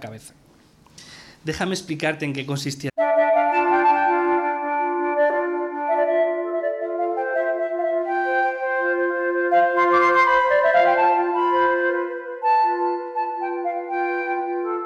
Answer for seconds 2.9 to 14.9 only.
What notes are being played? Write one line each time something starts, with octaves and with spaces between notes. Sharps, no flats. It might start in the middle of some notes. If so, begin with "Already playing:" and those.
D4 E5
D4 E5
D4 F5
F4 A5
D4 G5
A5
D4 G5
F4
D4
D4
D4
F4
D4
D4 D5
F4
D4
D4
F4 E5
D5
F4 E5
F4
A4
E5
A4 D5
F4 E5
A4 F5
C5 G5
F4 E5
F4
E5
F4
F5
E5
F4
F4 G5
C5
C5
C5
F4
C5
F4
C5
C5 F5
F4
C6
C5 D6
C6
C5
C6
C5 B5
C5
D5
C5 E5
F5
F4
G5
F4 A5
F4
F4 B5
C5
F4
B4
B4
B4
B4 A5
F4
B4
B4
F4 A5
F4
G5
B4
F5
F4
F4 G5
B4
F4
F4
A4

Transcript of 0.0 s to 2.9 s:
cabeza, déjame explicarte en qué consistía